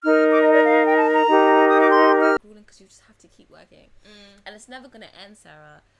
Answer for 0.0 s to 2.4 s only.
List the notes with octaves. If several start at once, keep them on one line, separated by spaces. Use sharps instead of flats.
D#4 A#4 F6
D6
D#5
D5
F5
G5
A5
A#5
D#4 G4 A#4
D#6
D6
C6
F6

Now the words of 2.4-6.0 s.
grueling because you just have to keep working, mm. and it's never gonna end, Sarah.